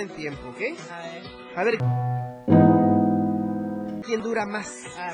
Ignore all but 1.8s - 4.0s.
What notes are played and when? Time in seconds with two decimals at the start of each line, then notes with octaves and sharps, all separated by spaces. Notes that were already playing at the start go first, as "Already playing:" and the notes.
Already playing: B2
2.48 G#2 E3 B3 D#4